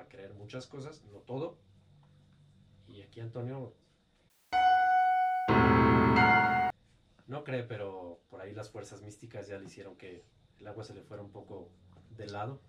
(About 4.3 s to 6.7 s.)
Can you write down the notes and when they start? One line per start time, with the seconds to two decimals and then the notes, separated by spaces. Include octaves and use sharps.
4.53 F#5
5.48 E1 B1 A2 C3
6.16 F#5 A#5 F6 F#6 C7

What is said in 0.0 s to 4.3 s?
a creer muchas cosas, no todo. Y aquí Antonio